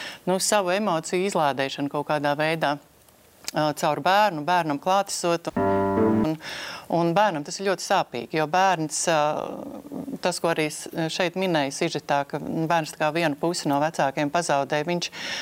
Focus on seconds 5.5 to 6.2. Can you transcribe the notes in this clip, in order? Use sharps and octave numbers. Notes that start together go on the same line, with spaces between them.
G2
A2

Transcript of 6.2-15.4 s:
Un, un bērnam tas ir ļoti sāpīgi, jo bērns, tas, ko arī šeit minēja Sižetā, ka bērns kā vienu pusi no vecākiem pazaudēja, viņš